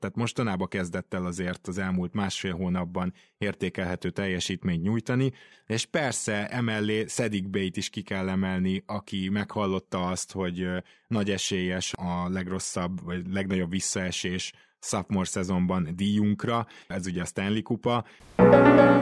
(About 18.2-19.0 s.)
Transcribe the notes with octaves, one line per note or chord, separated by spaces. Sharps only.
B1 B2 G#3 B3
C#4
D4
C#4